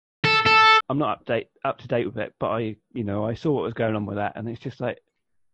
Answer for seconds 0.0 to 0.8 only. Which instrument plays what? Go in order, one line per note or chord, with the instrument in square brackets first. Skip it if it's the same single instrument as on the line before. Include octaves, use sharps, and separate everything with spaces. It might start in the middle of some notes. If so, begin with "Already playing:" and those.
[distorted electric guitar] A4
A4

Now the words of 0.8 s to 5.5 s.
I'm not update up to date with it, but I you know I saw what was going on with that, and it's just like